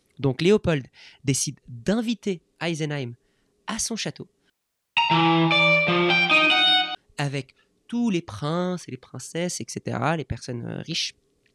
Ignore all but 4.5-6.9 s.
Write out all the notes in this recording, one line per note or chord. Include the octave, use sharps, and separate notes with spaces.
A#5
E3
D5
F3
G5
D#4
F#5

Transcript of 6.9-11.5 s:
avec tous les princes et les princesses, etc., les personnes euh, riches